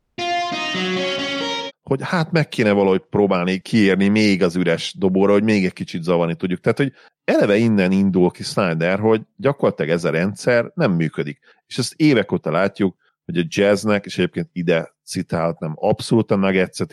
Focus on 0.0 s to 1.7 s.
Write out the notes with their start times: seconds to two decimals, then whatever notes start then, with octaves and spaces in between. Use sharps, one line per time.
0.19 F4
0.52 D#4
0.74 F#3
0.96 C#4
1.19 C#4
1.41 A#4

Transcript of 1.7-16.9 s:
hogy hát meg kéne valahogy próbálni kiérni még az üres dobóra, hogy még egy kicsit zavarni tudjuk. Tehát, hogy eleve innen indul ki Snyder, hogy gyakorlatilag ez a rendszer nem működik. És ezt évek óta látjuk, hogy a jazznek, és egyébként ide citáltam abszolút a Nuggetset